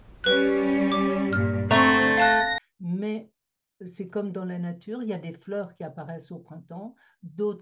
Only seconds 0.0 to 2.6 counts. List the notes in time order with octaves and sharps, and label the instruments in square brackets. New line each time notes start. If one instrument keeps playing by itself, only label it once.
[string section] G3 C#4 [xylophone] B4 F#6
[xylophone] D6
[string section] G2 A#2 [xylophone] F6
[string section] D3 C4 [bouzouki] A3 [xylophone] A#5 C#6
[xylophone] F5 A5 F#6 [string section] A#6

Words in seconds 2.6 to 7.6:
mais c'est comme dans la nature, il y a des fleurs qui apparaissent au printemps, d'autres